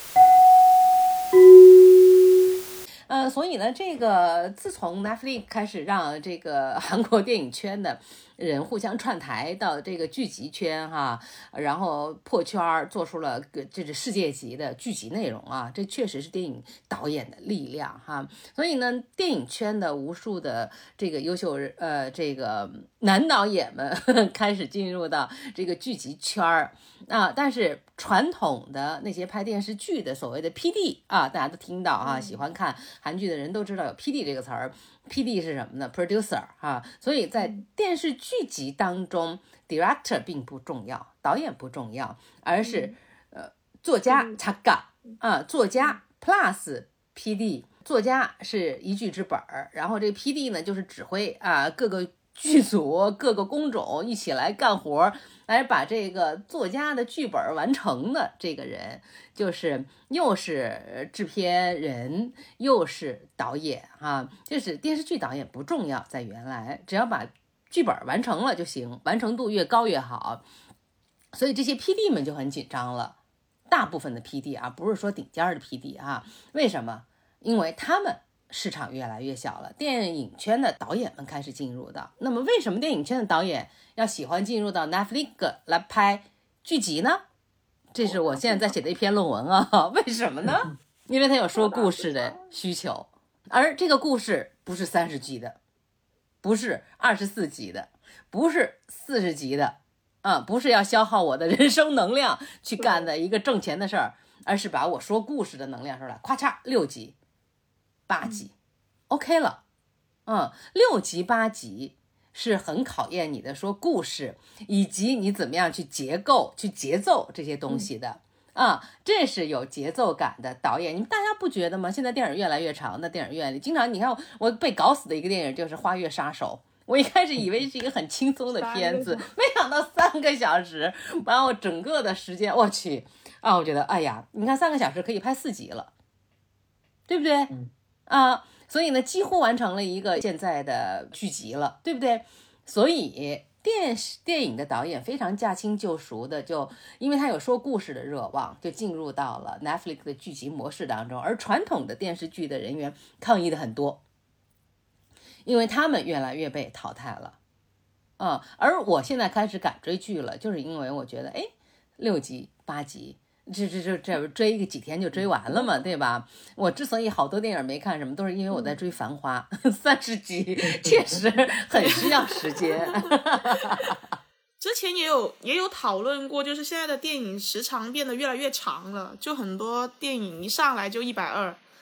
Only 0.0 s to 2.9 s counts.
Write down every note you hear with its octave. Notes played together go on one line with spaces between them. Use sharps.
F#5
F#4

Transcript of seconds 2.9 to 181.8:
呃，所以呢，这个自从 Netflix 开始让这个韩国电影圈的。人互相串台到这个剧集圈哈，然后破圈儿做出了个这是世界级的剧集内容啊，这确实是电影导演的力量哈。所以呢，电影圈的无数的这个优秀呃这个男导演们开始进入到这个剧集圈儿 啊，但是传统的那些拍电视剧的所谓的 PD 啊，大家都听到啊，喜欢看韩剧的人都知道有 PD 这个词儿。P.D 是什么呢？Producer 啊，所以在电视剧集当中，Director 并不重要，导演不重要，而是 呃 作家查嘎啊，作家 Plus P.D，作家是一剧之本儿，然后这 P.D 呢就是指挥啊各个剧组各个工种一起来干活。来把这个作家的剧本完成的这个人，就是又是制片人又是导演哈，就是电视剧导演不重要，在原来只要把剧本完成了就行，完成度越高越好。所以这些 P.D 们就很紧张了，大部分的 P.D 啊，不是说顶尖的 P.D 啊，为什么？因为他们。市场越来越小了，电影圈的导演们开始进入的。那么，为什么电影圈的导演要喜欢进入到 Netflix 来拍 剧集呢？这是我现在在写的一篇论文啊。为什么呢？因为他有说故事的需求，而这个故事不是三十集的，不是二十四集的，不是四十集的，啊，不是要消耗我的人生能量去干的一个挣钱的事儿，而是把我说故事的能量出来，咔嚓六集。八集，OK 了，嗯，六集八集是很考验你的说故事以及你怎么样去结构、去节奏这些东西的啊，这是有节奏感的导演。你们大家不觉得吗？现在电影越来越长，的电影院里经常你看我被搞死的一个电影就是《花月杀手》，我一开始以为是一个很轻松的 片子，没想到三个小时把我整个的时间，我去啊！我觉得哎呀，你看三个小时可以拍四集了，对不对？嗯。啊，所以呢，几乎完成了一个现在的剧集了，对不对？所以电视电影的导演非常驾轻就熟的，就因为他有说故事的热望，就进入到了 Netflix 的剧集模式当中。而传统的电视剧的人员抗议的很多，因为他们越来越被淘汰了。啊，而我现在开始敢追剧了，就是因为我觉得，哎，六集八集。这这这这追个几天就追完了嘛，对吧？我之所以好多电影没看，什么都是因为我在追《繁花》， 三十集确实很需要时间。之前也有也有讨论过，就是现在的电影时长变得越来越长了，就很多电影一上来就一百二，